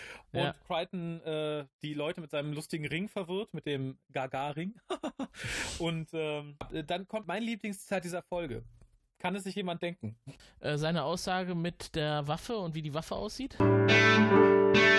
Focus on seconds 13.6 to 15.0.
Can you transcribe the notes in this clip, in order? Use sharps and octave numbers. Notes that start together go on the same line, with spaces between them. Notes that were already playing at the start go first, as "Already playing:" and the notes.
Already playing: A2 G3 D4
A3
G3 D4 A4
A3